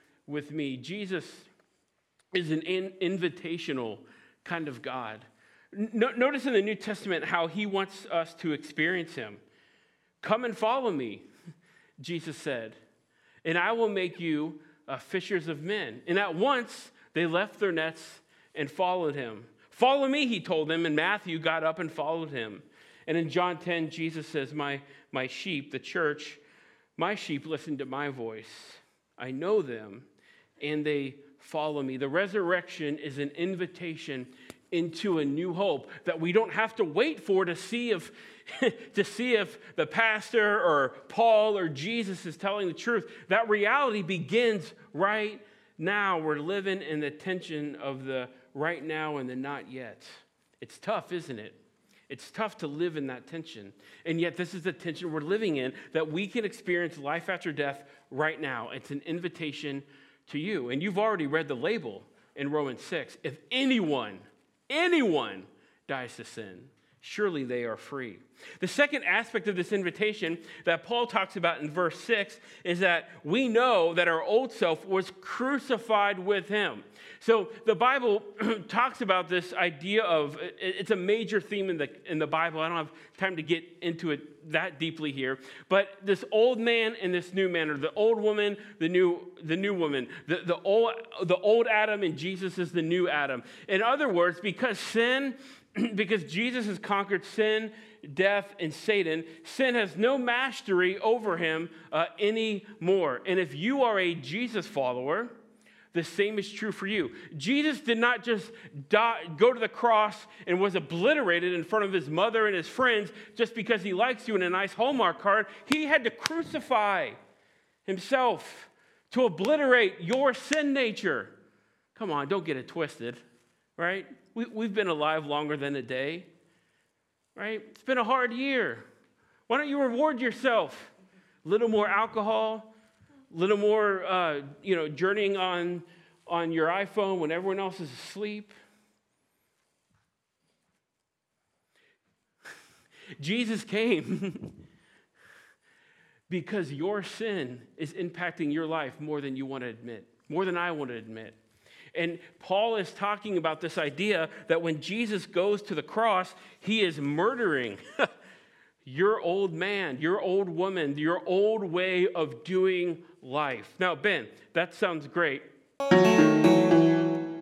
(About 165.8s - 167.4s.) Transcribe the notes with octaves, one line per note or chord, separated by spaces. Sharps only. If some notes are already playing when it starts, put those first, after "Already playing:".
Already playing: C#4
F#3
A3
D#3
E3 F#3
E3